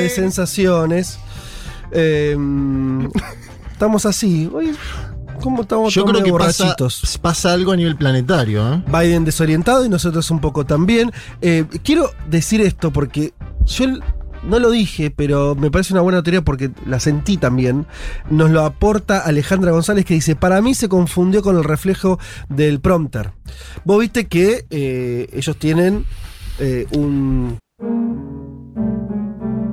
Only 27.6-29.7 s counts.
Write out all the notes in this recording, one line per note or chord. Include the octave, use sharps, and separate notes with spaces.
G#3 A#3
D#2 C#3
C2 A#2 G3 A3
F#3 G#3
C2 B2 G3 A3